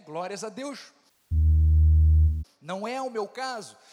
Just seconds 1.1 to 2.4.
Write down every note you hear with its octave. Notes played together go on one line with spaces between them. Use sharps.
D#2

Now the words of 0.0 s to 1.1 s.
glórias a Deus,